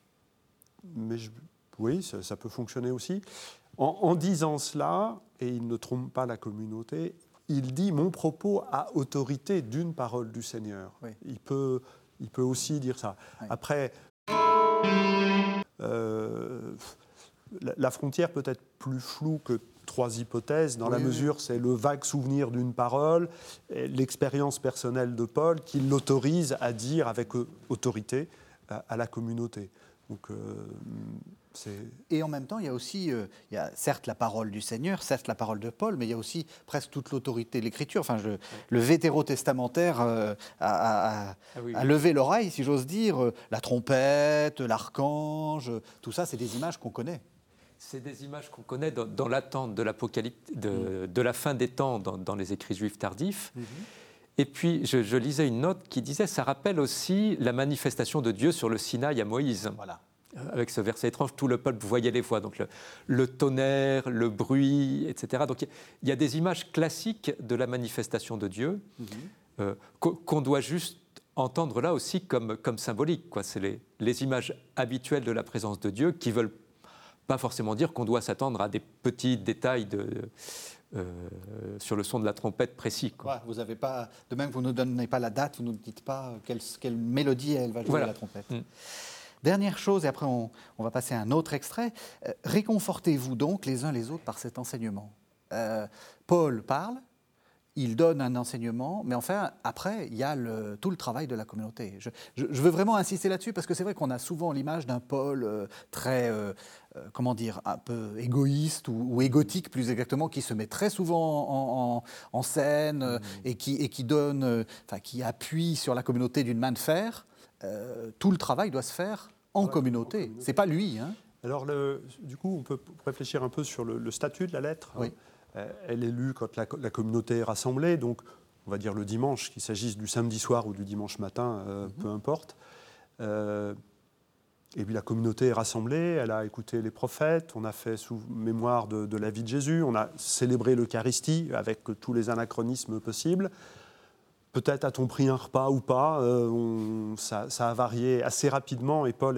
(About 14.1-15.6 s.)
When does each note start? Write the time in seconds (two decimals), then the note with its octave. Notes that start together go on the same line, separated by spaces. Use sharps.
14.28 G#3 A3 E4
14.84 G3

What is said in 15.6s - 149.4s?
euh, la frontière peut être plus floue que trois hypothèses, dans la mesure c'est le vague souvenir d'une parole, l'expérience personnelle de Paul qui l'autorise à dire avec autorité à, la communauté. Donc, euh, et en même temps, il y a aussi, euh, il y a certes la parole du Seigneur, certes la parole de Paul, mais il y a aussi presque toute l'autorité de l'Écriture. Enfin, le vétérotestamentaire euh, a, ah levé l'oreille, si j'ose dire. La trompette, l'archange, tout ça, c'est des images qu'on connaît. C'est des images qu'on connaît dans, l'attente de l'apocalypse, de, de, la fin des temps dans, les écrits juifs tardifs. Mhm. Et puis, je, lisais une note qui disait, ça rappelle aussi la manifestation de Dieu sur le Sinaï à Moïse. Voilà. Euh, avec ce verset étrange, tout le peuple voyait les voix, donc le, tonnerre, le bruit, etc. Donc il y a des images classiques de la manifestation de Dieu mhm. euh, qu'on doit juste entendre là aussi comme, comme symbolique. C'est les, les, images habituelles de la présence de Dieu qui veulent pas forcément dire qu'on doit s'attendre à des petits détails de, euh, sur le son de la trompette précis. vous avez pas, de même que vous ne nous donnez pas la date, vous ne nous dites pas quelle, quelle mélodie elle va jouer la trompette. Mm. Dernière chose, et après on, va passer à un autre extrait. Euh, réconfortez-vous donc les uns les autres par cet enseignement. Euh, Paul parle, il donne un enseignement, mais enfin, après, il y a le, tout le travail de la communauté. Je, veux vraiment insister là-dessus parce que c'est vrai qu'on a souvent l'image d'un Paul euh, très, euh, euh, comment dire, un peu égoïste ou, égotique plus exactement, qui se met très souvent en, scène mmh. et, qui, et qui donne, enfin, qui appuie sur la communauté d'une main de fer. tout le travail doit se faire en communauté. C'est pas lui. Hein. Alors, le, du coup, on peut réfléchir un peu sur le, statut de la lettre. Hein. Oui. Elle est lue quand la, communauté est rassemblée, donc on va dire le dimanche, qu'il s'agisse du samedi soir ou du dimanche matin, euh, mhm. peu importe. Euh, et puis la communauté est rassemblée, elle a écouté les prophètes, on a fait sous mémoire de, la vie de Jésus, on a célébré l'Eucharistie avec tous les anachronismes possibles. Peut-être a-t-on pris un repas ou pas, euh, ça, a varié assez rapidement et Paul